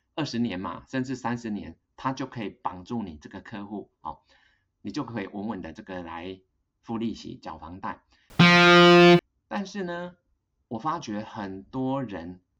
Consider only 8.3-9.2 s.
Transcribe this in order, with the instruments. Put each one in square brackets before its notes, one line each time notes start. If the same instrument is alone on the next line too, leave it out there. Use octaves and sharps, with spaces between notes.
[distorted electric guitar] F3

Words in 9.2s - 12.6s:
但是呢，我发觉很多人